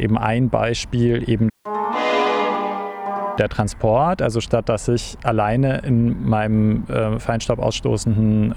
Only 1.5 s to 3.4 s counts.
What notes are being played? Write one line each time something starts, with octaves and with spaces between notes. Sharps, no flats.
G#3
A3
A#3
B3 D4 F4 G#4 B4 D#5
A#3
G#3
G3
G3
G3
F#3